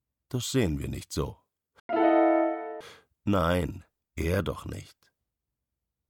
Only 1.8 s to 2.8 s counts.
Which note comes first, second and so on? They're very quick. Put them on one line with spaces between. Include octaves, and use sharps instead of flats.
F5 E4 A4 F#5 D#5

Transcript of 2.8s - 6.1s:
Nein, er doch nicht.